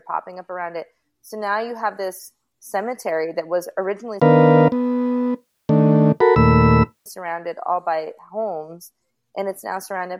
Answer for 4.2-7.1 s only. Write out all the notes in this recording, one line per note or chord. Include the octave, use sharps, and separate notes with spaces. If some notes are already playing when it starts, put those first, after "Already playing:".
D#3 B3 D4 A#4 B4 F5
B3
D#3 A3 D4
F#4 A4 A#4 B5
D#2 A#2 A3 B5 E6